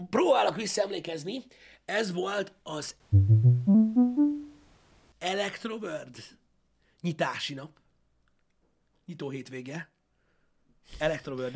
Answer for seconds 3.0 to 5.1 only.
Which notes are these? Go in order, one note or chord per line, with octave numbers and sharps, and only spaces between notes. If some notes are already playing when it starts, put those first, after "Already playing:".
G2
A2
B2
G3
A3
B3
D4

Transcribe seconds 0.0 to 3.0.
Próbálok visszaemlékezni. Ez volt az